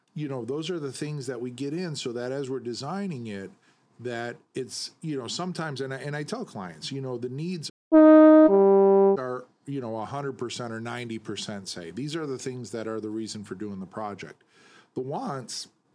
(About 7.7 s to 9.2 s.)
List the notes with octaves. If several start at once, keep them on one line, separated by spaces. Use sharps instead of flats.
D#4
G3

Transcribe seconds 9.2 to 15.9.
are you know 100% or 90% say these are the things that are the reason for doing the project the wants